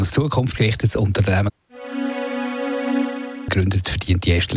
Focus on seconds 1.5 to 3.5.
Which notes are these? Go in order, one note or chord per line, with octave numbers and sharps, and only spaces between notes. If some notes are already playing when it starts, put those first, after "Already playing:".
B3 C#4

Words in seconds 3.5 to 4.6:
gründet, verdient in erster